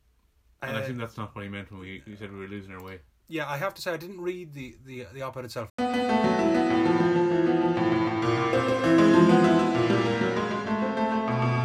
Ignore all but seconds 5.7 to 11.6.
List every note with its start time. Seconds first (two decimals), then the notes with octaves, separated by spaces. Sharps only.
5.78 B3
5.94 B3
6.09 A3
6.24 F#3
6.39 E4
6.54 B3
6.70 A2
6.86 F3
7.00 F3
7.16 F3
7.31 E3
7.46 B3
7.61 F3
7.77 A2
7.92 A2
8.07 A2
8.22 A#2
8.37 A#2
8.53 C4
8.68 C4
8.84 E3
8.98 G#3
9.14 F3
9.29 B3
9.44 E4
9.59 E4
9.75 A#2
9.90 G3
10.05 A#3
10.21 F#3
10.36 G#3
10.51 G#3
10.66 A3
10.82 C4
10.97 A3
11.12 A3
11.28 B2
11.42 B2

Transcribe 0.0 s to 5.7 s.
and I Uh, assume that's not what he meant when we, we said we were losing our way. Yeah, I have to say I didn't read the the the op-ed itself.